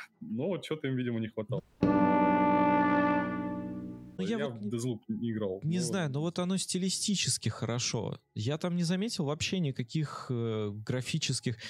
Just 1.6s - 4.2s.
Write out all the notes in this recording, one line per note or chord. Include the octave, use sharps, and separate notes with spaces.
B1 G2 D4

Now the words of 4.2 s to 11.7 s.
Ну, я Я вот в Deathloop не играл. Не Ну, знаю, но вот оно стилистически хорошо. Я там не заметил вообще никаких э, графических...